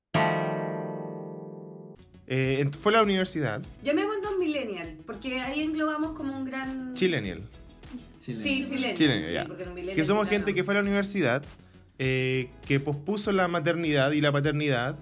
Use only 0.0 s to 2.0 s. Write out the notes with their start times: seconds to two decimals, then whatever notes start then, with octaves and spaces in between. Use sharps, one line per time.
0.14 D#3 F3 G3 A3 F#4 G4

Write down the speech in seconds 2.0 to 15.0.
eh, fue a la universidad, Llamémonos millennial, porque ahí englobamos como un gran... chilenial, Sí, chileno. Chilenial, sí, ya. porque un millennial que somos gente no. que fue a la universidad, eh, que pospuso la maternidad y la paternidad